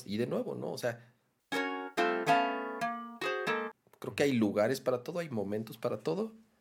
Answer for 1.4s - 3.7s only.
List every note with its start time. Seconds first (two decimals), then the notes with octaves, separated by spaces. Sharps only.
1.52 C#4 F#4 A4 A#4 C#5
1.97 G3 A3 C4 F4 A4
2.26 A3 B3 C#4 F5 A5
2.81 A#3
3.21 F#4 G#4 C5
3.47 G#3 A#3 A4